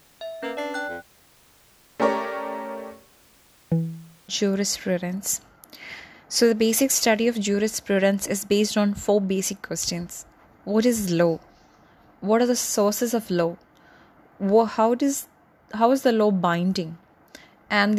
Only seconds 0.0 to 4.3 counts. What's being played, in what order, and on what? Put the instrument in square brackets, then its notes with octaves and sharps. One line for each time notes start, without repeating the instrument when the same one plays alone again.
[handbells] E5
[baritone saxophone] A#3 [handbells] C#4 B4
[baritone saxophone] D4 [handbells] D5 C7
[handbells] G5 F#6
[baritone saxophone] F2
[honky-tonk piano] A3 C#4 G4 A#4 C#5 D5
[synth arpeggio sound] E3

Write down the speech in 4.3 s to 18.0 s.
Jurisprudence. So, the basic study of jurisprudence is based on four basic questions What is law? What are the sources of law? How, does, how is the law binding? And